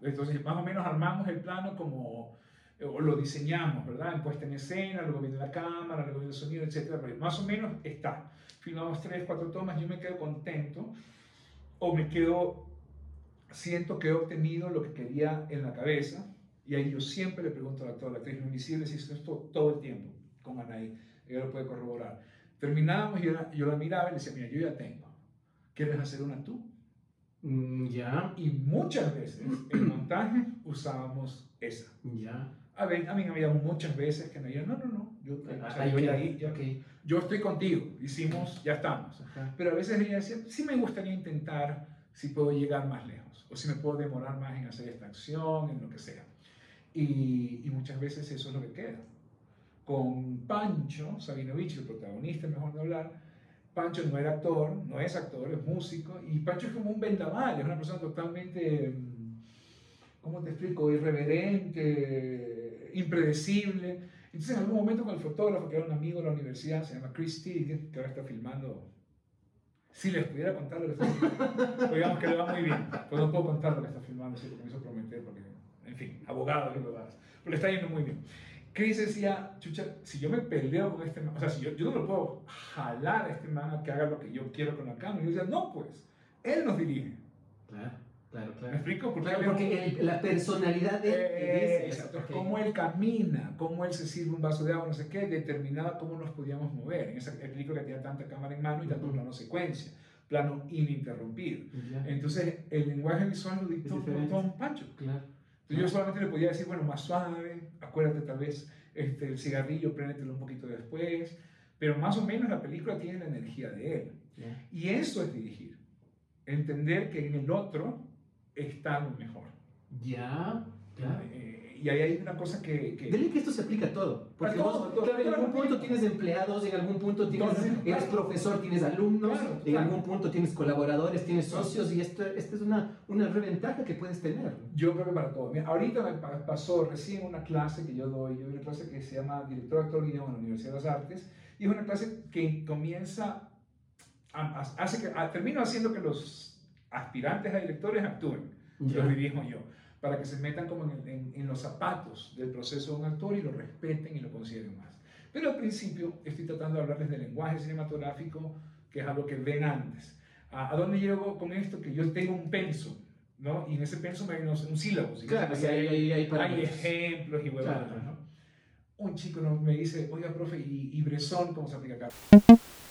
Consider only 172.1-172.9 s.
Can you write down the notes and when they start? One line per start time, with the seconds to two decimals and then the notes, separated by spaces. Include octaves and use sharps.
172.33 G#3
172.49 A#3